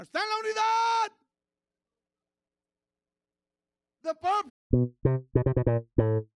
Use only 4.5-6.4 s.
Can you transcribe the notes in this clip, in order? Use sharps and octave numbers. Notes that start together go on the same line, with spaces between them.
B2
C3
B2
C3
B2
A#2
A2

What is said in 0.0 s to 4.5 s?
Está en la unidad. The,